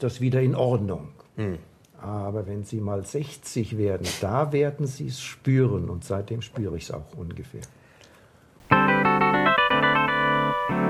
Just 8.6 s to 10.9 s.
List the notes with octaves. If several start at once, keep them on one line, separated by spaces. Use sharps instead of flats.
D3 G3 C4 A4 C5
G4 B4
F#4 A4
F#4 A4
D4 F#4
C5 E5
B4 D5
D3 A3 C4 B4 D5
B4 D5
A4 C5
B4 D5
D3 F#3 A3 C4